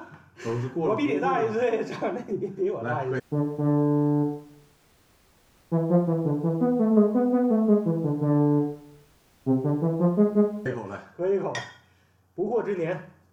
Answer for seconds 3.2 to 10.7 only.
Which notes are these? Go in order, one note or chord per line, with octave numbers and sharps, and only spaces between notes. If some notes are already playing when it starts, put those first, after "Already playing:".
D3
D3
E3
F3
E3
D3
E3
B3
A3
A3
G#3
B3
B3
A3
G#3
E3
D3
D3
C3
D3
E3
F3
G#3
G#3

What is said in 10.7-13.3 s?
喝一口来，喝一口，不惑之年，